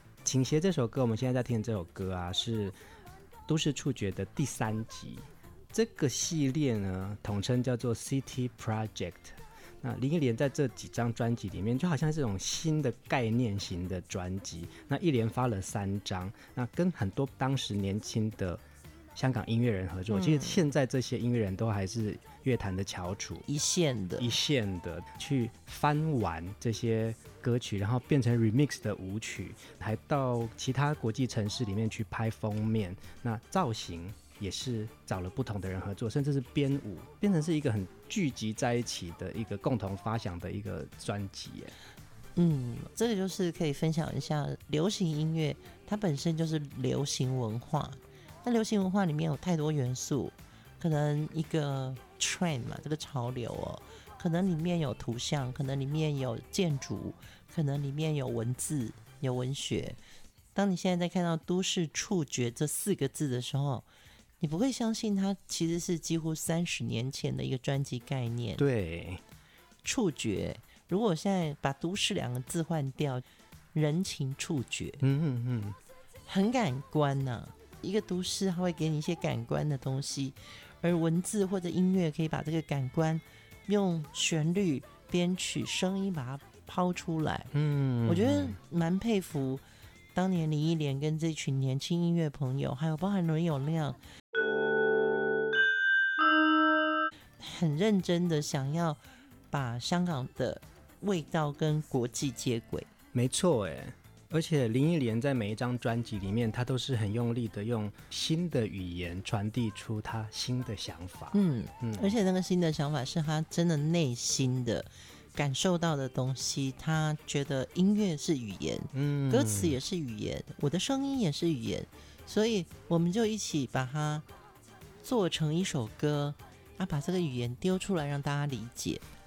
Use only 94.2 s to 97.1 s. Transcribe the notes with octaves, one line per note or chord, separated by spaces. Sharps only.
D2 G4 A4 F#6
G6 F#7
D#4 D#6 E6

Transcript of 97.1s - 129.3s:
很认真的想要把香港的味道跟国际接轨。没错，哎，而且林忆莲在每一张专辑里面，她都是很用力的用新的语言传递出她新的想法。嗯嗯，而且那个新的想法是她真的内心的感受到的东西。她觉得音乐是语言，嗯，歌词也是语言，我的声音也是语言。所以我们就一起把它做成一首歌，啊，把这个语言丢出来让大家理解。